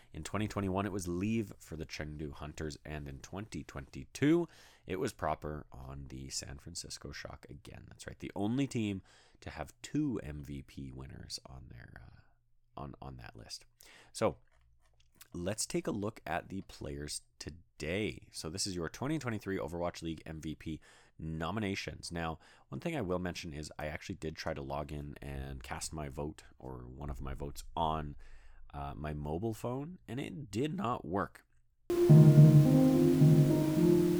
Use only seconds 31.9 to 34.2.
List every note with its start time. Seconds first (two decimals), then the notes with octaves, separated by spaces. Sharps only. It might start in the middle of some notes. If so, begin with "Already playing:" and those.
Already playing: F4
32.09 D#3
32.37 D#3
32.65 C4
32.94 F4
33.21 D#3
33.49 D#4
33.76 F3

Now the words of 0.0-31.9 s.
In 2021, it was Leave for the Chengdu Hunters. And in 2022, it was Proper on the San Francisco Shock again. That's right, the only team to have two MVP winners on their uh, on on that list. So let's take a look at the players today. So, this is your 2023 Overwatch League MVP nominations. Now, one thing I will mention is I actually did try to log in and cast my vote or one of my votes on uh, my mobile phone, and it did not work.